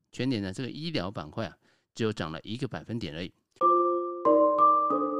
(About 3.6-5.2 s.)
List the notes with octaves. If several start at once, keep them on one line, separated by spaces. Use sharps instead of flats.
F4 C5 D6
D#4 A#4 D5 C6
D6
D4 A4 C5 D#6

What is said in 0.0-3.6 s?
全年呢，这个医疗板块啊，只有涨了一个百分点而已。